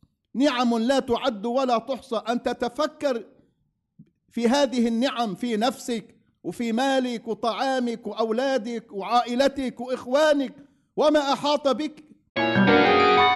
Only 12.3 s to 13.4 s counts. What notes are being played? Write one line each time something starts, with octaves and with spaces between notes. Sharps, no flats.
A#2 E4 C#5 G#5
B2 G3 G6
A#3 C#4 D4 F#4 A#4 B4
G#4 G5
D7
F#5 B5 C#6 A6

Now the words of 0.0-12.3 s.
نعم لا تعد ولا تحصى. أن تتفكر في هذه النعم في نفسك وفي مالك وطعامك وأولادك وعائلتك وإخوانك وما أحاط بك.